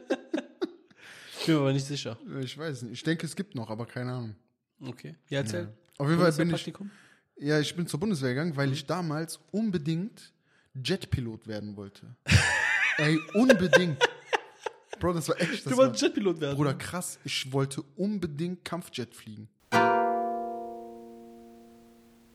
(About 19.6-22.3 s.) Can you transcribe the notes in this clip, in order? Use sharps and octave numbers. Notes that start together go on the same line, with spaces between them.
A#3 F4 G4 B4 G5